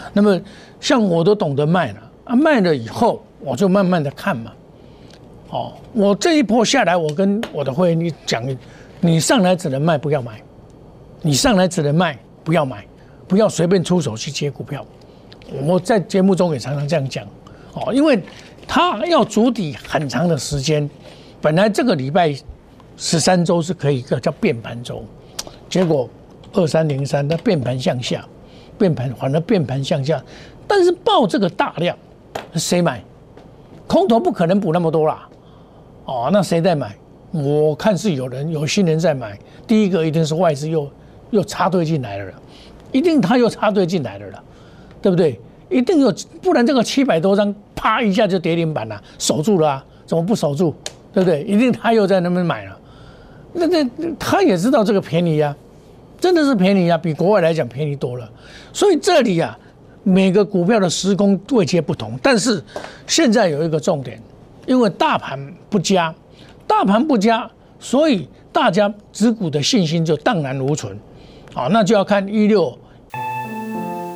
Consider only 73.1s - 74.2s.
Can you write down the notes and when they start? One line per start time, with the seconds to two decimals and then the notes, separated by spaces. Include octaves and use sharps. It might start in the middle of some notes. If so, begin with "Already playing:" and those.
73.14 B2 A5
73.45 A3
73.75 F3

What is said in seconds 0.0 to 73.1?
那么像我都懂得卖了啊，卖了以后我就慢慢的看嘛。哦，我这一波下来，我跟我的会员你讲，你上来只能卖，不要买；你上来只能卖，不要买，不要随便出手去接股票。我在节目中也常常这样讲，哦，因为它要筑底很长的时间。本来这个礼拜十三周是可以一个叫变盘周，结果二三零三它变盘向下，变盘反而变盘向下，但是报这个大量，谁买？空头不可能补那么多啦。哦，那谁在买？我看是有人有新人在买。第一个一定是外资又又插队进来了，一定他又插队进来了了，对不对？一定有，不然这个七百多张啪一下就跌停板了，守住了啊？怎么不守住？对不对？一定他又在那边买了。那那他也知道这个便宜呀，真的是便宜呀，比国外来讲便宜多了。所以这里啊，每个股票的时空位阶不同，但是现在有一个重点。因为大盘不佳，大盘不佳，所以大家持股的信心就荡然无存，好，那就要看一六